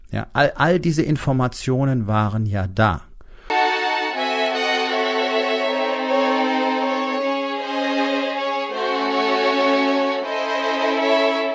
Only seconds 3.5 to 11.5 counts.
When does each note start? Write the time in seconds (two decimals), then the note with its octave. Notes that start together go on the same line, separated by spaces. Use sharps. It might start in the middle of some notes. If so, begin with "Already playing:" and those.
Already playing: D#4 F#4 A4 F#5 A5
4.16 C4 F#4 A4 E5 G#5
4.54 D#5 F#5
4.92 C#5 E5
5.68 C4 D#4 A4
6.07 C#5
6.44 C5
6.82 C#5
7.21 C#4 G#4
7.58 C5 D#5
8.34 C#5
8.72 A3 C#4 F#4 A4 C5
9.11 C#5
10.24 C#4 E4 A4 C5 D#5
11.00 C#5 E5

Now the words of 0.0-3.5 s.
Ja, all, all diese Informationen waren ja da.